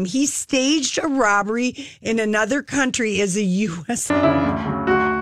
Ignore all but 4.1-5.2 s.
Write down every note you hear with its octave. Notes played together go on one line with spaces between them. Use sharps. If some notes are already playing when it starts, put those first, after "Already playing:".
Already playing: F#2 D4
C#3 E3 E4
D2
C#3 F#3
D2 F#4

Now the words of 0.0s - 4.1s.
He staged a robbery in another country as a U.S.